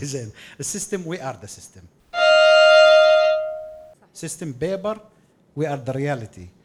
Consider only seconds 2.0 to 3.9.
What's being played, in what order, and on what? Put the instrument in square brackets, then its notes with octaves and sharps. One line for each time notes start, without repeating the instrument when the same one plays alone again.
[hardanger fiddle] D#5 F5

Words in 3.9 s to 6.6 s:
system paper we are the reality